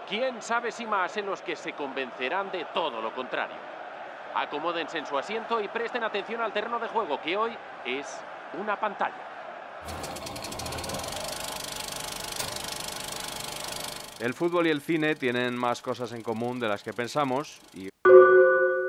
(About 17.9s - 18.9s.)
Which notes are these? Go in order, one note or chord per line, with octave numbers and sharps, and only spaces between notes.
F#4 C5 D6 F#6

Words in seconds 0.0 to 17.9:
¿Quién sabe si más en los que se convencerán de todo lo contrario? Acomódense en su asiento y presten atención al terreno de juego que hoy es una pantalla. El fútbol y el cine tienen más cosas en común de las que pensamos y